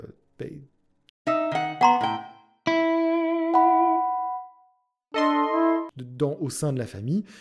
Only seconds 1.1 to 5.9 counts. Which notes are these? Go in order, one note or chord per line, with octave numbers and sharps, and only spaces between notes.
D#4 E5
D#3 F#5
B3 F#5 A#5 C6
A2 G5
E4
F#5 B5
D4 A4 D#5 C6
E4